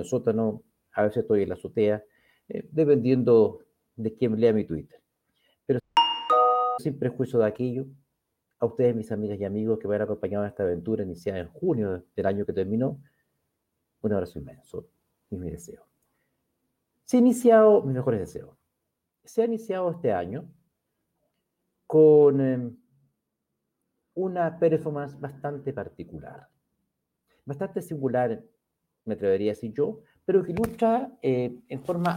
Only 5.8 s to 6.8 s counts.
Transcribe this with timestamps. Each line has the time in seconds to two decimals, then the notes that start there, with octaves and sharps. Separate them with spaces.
5.97 A#5
6.30 B4 D#5 F#5 D#6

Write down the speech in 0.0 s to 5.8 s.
el sótano, a veces estoy en la azotea, eh, dependiendo de quién lea mi Twitter. Pero